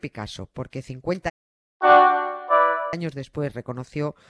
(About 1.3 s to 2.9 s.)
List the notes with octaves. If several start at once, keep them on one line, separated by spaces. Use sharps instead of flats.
G3 D4 F#4
E4 B4 D5